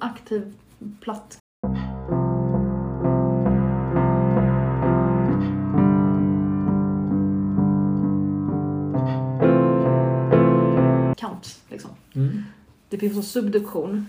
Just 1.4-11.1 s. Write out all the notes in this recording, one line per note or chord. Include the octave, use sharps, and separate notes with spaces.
C2
C3 F3
C2
C3 F3
C2
F3
C3
C2
C3 F3
G2
D3 G3
G2
D3 G3
G2
D3 G3
G2
D3 G3
C3
E3 A3 C4 F4
C3
E3 A3 C4 F4
C3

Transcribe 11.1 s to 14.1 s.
kant. Liksom. Det finns en subduktion,